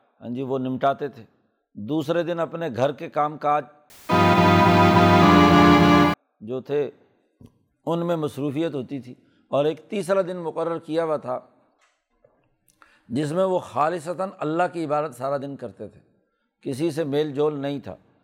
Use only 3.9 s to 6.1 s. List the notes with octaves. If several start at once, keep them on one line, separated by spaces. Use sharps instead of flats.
G2 F3 B3 D#4
G2 F3 B3 D#4
G2 F3 B3 D#4
G2 F3 B3 D#4
F2 D3 G#3 D4
F2 D3 G#3 D4
F2 D3 G#3 D4